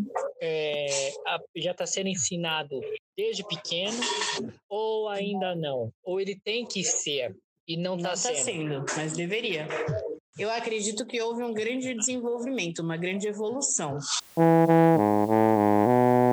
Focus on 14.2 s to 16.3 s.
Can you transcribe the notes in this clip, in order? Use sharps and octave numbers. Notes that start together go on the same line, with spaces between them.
E3
E3
G#2
A2
G#2
B2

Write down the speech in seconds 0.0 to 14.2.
É, já está sendo ensinado desde pequeno ou ainda não? Ou ele tem que ser e não está sendo? Não sendo, mas deveria. Eu acredito que houve um grande desenvolvimento, uma grande evolução